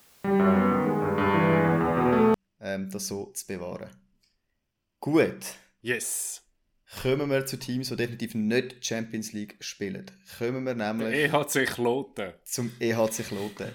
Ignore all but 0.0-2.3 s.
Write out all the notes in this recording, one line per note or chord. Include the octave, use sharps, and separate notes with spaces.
G3
F#2
B3
D#3
G#3
G2
G2
E3
G#3
E2
E2
B2
A3